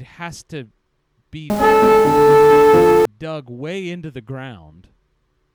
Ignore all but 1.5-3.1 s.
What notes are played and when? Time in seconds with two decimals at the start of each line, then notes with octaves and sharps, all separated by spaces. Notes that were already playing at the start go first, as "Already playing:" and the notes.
Already playing: G#3
1.59 C#4 A4
1.82 G#3
2.05 D3 A4
2.27 D3
2.50 D3
2.73 F3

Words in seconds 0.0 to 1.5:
has to be